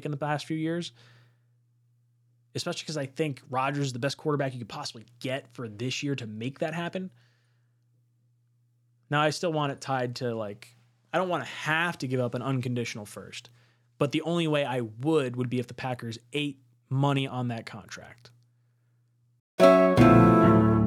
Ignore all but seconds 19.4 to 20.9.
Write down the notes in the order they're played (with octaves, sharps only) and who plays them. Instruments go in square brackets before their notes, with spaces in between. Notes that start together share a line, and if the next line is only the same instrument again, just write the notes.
[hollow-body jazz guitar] F#3 C#4 [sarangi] C#5 [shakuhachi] E5
[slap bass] A#1 D3 [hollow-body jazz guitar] B2 F3 [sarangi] A3 [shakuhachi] E4
[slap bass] D2 A2 F#3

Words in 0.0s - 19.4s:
in the past few years. Especially because I think Rodgers is the best quarterback you could possibly get for this year to make that happen. Now, I still want it tied to like, I don't want to have to give up an unconditional first. But the only way I would would be if the Packers ate money on that contract.